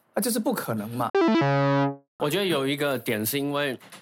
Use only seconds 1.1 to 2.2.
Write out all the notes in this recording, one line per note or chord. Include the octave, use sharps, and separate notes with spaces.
G4
E4
A3
E4
C#3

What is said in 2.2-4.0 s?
我觉得有一个点是因为